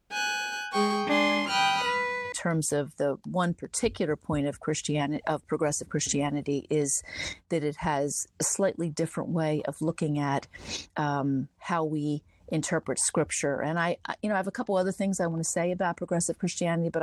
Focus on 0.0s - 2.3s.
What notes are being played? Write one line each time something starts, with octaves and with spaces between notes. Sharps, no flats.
G#5 F#6 G6
G#3 G#4 G5 C#6
G#3 D4 G#5 C6
G5 B5 D#6 F6 F#6
B4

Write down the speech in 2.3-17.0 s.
terms of the one particular point of Christianity of progressive Christianity is that it has a slightly different way of looking at um, how we interpret scripture. And I, you know, I have a couple other things I want to say about progressive Christianity, but